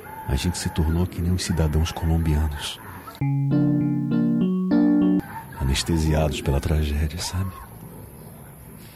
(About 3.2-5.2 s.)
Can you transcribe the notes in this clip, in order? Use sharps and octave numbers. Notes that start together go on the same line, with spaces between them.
C#3
F3 A#3 D4
C#3
F3 A#3 D4
F#3
A#3 D4
F#3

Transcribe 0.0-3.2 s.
a gente se tornou que nem os cidadãos colombianos,